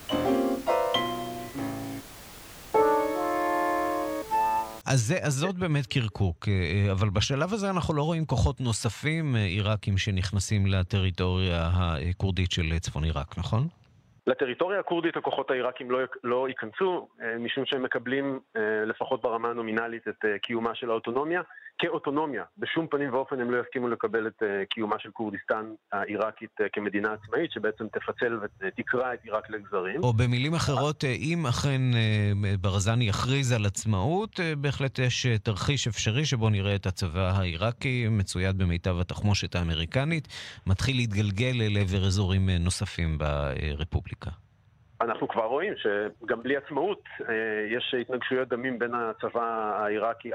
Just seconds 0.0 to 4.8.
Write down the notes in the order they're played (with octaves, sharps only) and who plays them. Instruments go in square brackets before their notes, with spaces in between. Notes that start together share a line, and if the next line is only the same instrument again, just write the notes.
[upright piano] E1 D4 C5 D#5 F#7
A#3 C4 C#4 F4 G4
B4 C5 D5 E5 F5 A#5
B1 F4 C6 B6 G7
A1 C#3
[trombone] D4 [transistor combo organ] D#4 C#5 [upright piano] A4
[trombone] F4
[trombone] A2 [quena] A5